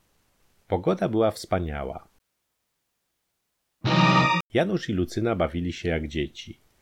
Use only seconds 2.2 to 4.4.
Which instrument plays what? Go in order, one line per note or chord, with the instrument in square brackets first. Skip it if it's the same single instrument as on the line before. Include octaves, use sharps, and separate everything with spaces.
[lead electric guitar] C2 D#4 [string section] E3 F#3 [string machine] A#5 D6 D#6